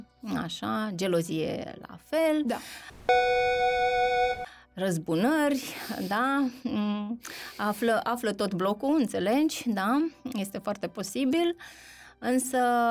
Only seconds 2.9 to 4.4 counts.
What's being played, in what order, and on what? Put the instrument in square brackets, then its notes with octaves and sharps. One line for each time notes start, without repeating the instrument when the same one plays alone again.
[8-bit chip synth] B4 F#5